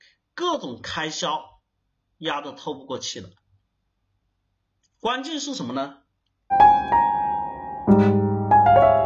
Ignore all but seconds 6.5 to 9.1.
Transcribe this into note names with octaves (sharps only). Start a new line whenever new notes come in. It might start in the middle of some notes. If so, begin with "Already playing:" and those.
Already playing: G5
G#5
A#5
G#2 G3
G#5
F5
C#5
E5